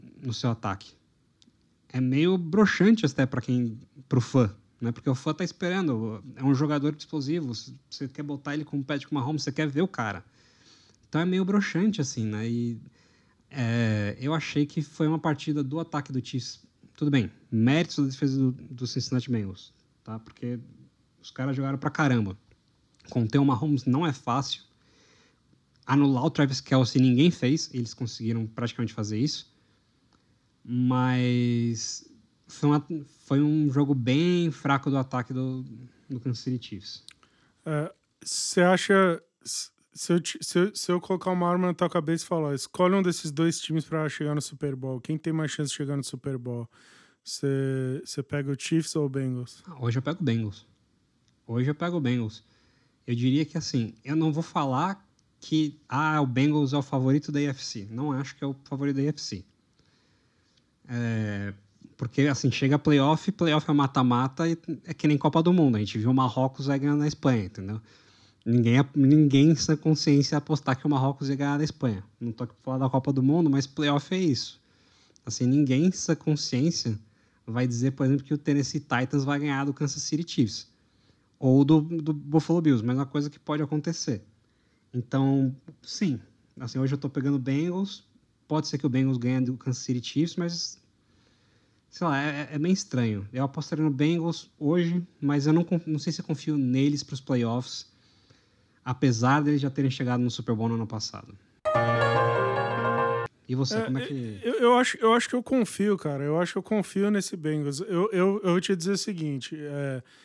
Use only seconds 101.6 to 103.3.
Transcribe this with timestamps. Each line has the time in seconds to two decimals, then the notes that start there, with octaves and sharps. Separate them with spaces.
101.65 D#5
101.74 A#2 D5
101.88 D5
101.95 A#3
102.01 C#5
102.15 A#2 C5
102.35 G3 C5
102.56 A#2 C#5
102.70 C5
102.77 A#3
102.84 C5
102.98 A#2 C5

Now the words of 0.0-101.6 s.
no seu ataque. É meio broxante até para quem, para o fã, né? Porque o fã tá esperando, é um jogador explosivo, você quer botar ele com o Patrick Mahomes, você quer ver o cara. Então é meio broxante assim, né? E é, eu achei que foi uma partida do ataque do Chiefs. Tudo bem, méritos da defesa do, do Cincinnati Bengals, tá? Porque os caras jogaram pra caramba. Conter o Mahomes não é fácil. Anular o Travis Kelsey ninguém fez, eles conseguiram praticamente fazer isso. Mas foi, uma, foi um jogo bem fraco do ataque do, do Kansas City Chiefs. Você acha. Se eu, se, eu, se eu colocar uma arma na tua cabeça e falar, escolhe um desses dois times para chegar no Super Bowl, quem tem mais chance de chegar no Super Bowl? Você pega o Chiefs ou o Bengals? Ah, hoje eu pego o Bengals. Hoje eu pego o Bengals. Eu diria que assim, eu não vou falar que ah, o Bengals é o favorito da AFC. Não acho que é o favorito da AFC. É, porque assim, chega playoff, playoff é mata-mata e é que nem Copa do Mundo. A gente viu o Marrocos vai ganhar na Espanha, entendeu? Ninguém, ninguém sem consciência apostar que o Marrocos ia ganhar na Espanha. Não tô aqui falar da Copa do Mundo, mas playoff é isso. Assim, ninguém sem consciência vai dizer, por exemplo, que o Tennessee Titans vai ganhar do Kansas City Chiefs ou do, do Buffalo Bills, mas é uma coisa que pode acontecer. Então, sim, assim, hoje eu estou pegando Bengals, pode ser que o Bengals ganhe do Kansas City Chiefs, mas sei lá, é, é bem estranho. Eu apostaria no Bengals hoje, mas eu não, não sei se eu confio neles para os playoffs, apesar deles já terem chegado no Super Bowl no ano passado.